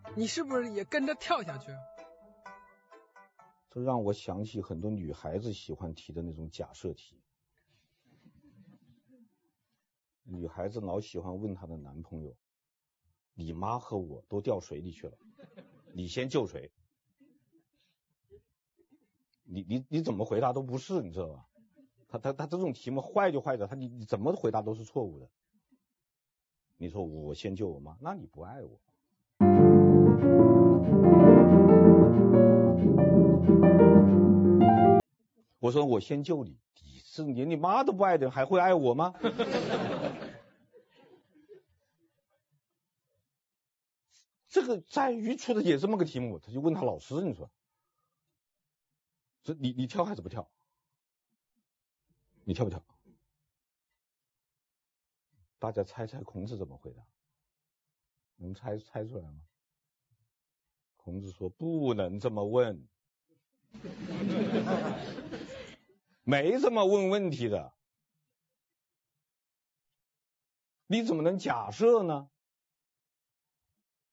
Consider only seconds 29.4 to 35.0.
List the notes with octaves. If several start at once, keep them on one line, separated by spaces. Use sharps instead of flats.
G2 F4
D3 F3
G2
D3 F3
A#2 A#3
F3 C#4
F4
A#2 E4
F3
F2
D3
G3
F2 F4
E4
D3 G3 A#3 D4
F2
E3 G3
F2 A4
E3 G3
A#2
G3
A#2 C#5
G3
F2
C#3 E3 G3
F2 D5
C#3 E3 G3
F2
E3 G3
F2 D5
E3 G3 A#4
G2
F3
G2
F3
A2 F5
G5
F3 F5
G4